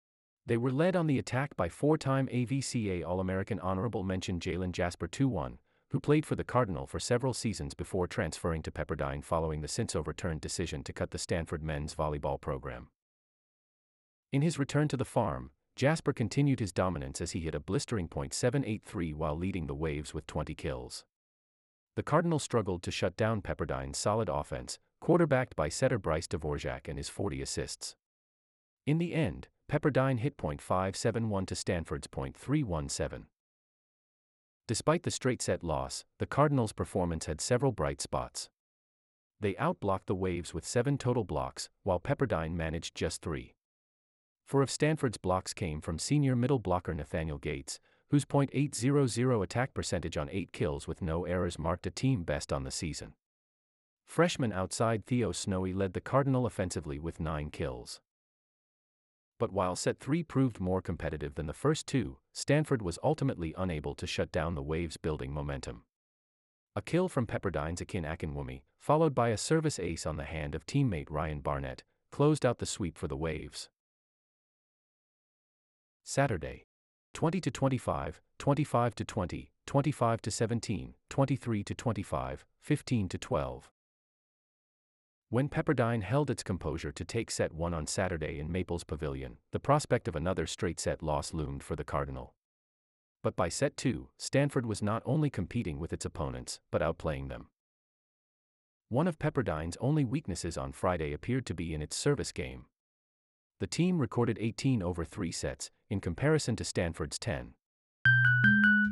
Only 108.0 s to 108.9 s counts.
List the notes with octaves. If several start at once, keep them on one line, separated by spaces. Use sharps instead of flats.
B2 G6
F#6
G#3 G6
F#6